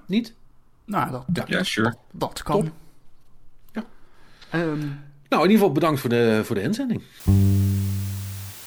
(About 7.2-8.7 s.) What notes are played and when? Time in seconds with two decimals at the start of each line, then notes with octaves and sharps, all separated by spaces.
7.28 G2